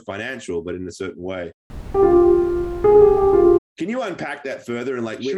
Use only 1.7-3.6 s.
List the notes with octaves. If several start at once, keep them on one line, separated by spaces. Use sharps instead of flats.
G4
F4
G#4
G4
G4
F4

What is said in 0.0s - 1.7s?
financial but in a certain way